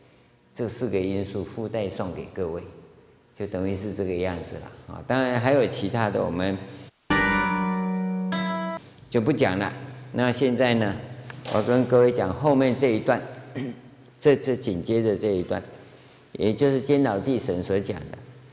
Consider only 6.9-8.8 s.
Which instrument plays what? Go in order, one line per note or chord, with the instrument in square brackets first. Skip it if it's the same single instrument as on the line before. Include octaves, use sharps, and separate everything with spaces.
[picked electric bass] F#1 G3 D4 [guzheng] A#4 B4 D5
[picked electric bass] F#3
[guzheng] E4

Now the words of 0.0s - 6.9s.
这四个因素附带送给各位，就等于是这个样子了啊。当然还有其他的，我们